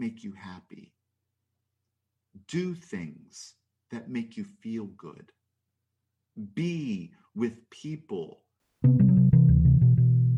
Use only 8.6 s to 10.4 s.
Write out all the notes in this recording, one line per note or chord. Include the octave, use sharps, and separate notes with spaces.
C3 B3
C3 G3
F#3
C3
C3 E3
D2
C3
B2
B2